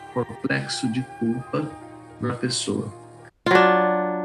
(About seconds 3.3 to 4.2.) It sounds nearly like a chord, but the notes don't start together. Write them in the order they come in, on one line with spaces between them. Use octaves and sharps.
F4 F#3 D4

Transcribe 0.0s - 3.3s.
complexo de culpa na pessoa.